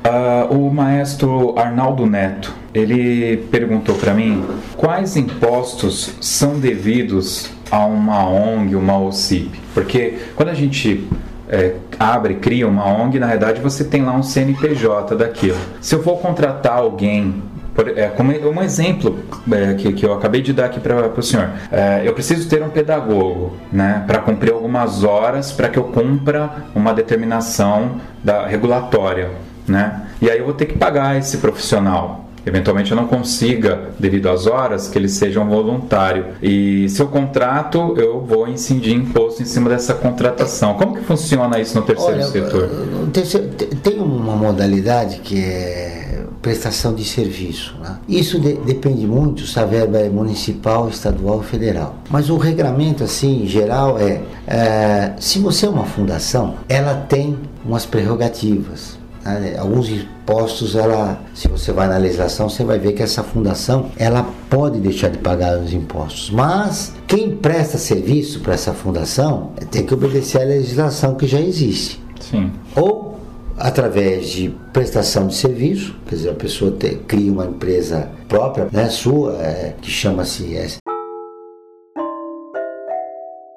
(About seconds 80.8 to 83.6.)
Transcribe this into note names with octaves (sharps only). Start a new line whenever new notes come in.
F4 A4 G#5 E6
D4 E4 D5 D#5 C6
G4 C5 D#5 E5
D#5 E5 F#5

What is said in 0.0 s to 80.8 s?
Uh, o maestro Arnaldo Neto ele perguntou para mim quais impostos são devidos a uma ONG, uma OCIP, porque quando a gente é, abre, cria uma ONG, na verdade você tem lá um CNPJ daquilo. Se eu vou contratar alguém é, como um exemplo é, que, que eu acabei de dar aqui para o senhor, é, eu preciso ter um pedagogo né, para cumprir algumas horas para que eu cumpra uma determinação da regulatória. Né? E aí eu vou ter que pagar esse profissional eventualmente eu não consiga, devido às horas, que ele seja um voluntário. E se eu contrato, eu vou incidir imposto em cima dessa contratação. Como que funciona isso no terceiro Olha, setor? Tem uma modalidade que é prestação de serviço. Né? Isso de, depende muito se a verba é municipal, estadual ou federal. Mas o regramento, assim, geral, é, é se você é uma fundação, ela tem umas prerrogativas. Né? Alguns impostos, ela, se você vai na legislação, você vai ver que essa fundação ela pode deixar de pagar os impostos. Mas quem presta serviço para essa fundação tem que obedecer à legislação que já existe. Sim. Ou através de prestação de serviço, quer dizer, a pessoa te, cria uma empresa própria, né, sua, é, que chama-se